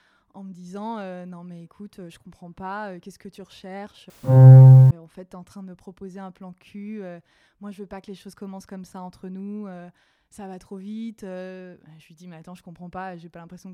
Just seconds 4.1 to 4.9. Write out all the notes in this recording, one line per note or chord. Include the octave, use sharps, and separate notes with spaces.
C3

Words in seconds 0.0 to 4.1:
en me disant non mais écoute je comprends pas qu'est-ce que tu recherches?